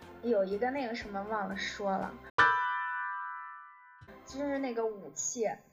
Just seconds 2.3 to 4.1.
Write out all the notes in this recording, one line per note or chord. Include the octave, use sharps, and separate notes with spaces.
B5 D6 E6 F#6 G6 A6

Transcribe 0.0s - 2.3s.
我有一个那个什么忘了说了，